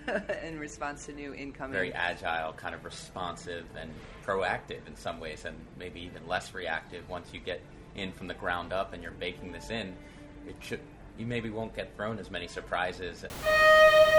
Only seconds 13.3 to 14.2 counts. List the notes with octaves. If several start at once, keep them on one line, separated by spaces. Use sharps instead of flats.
D#5